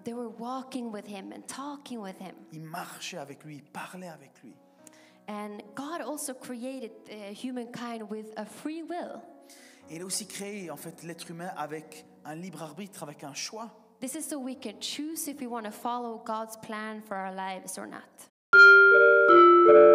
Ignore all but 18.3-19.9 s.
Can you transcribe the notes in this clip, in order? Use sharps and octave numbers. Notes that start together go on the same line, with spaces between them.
G4 F6
A#4 D5
F4 E6
A4 D5